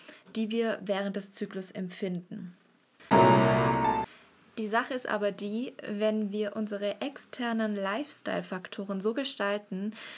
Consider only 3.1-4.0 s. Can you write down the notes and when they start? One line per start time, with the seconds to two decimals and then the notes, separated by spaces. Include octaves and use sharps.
3.11 C2 A#2 F#3 A3 A#5
3.84 A5